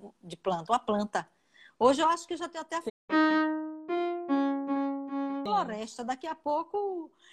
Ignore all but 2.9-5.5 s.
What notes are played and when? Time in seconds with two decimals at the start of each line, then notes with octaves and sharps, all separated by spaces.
3.10 D#4
3.89 F4
4.29 C#4
4.68 C#4
5.09 C#4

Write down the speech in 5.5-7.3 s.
floresta, daqui a pouco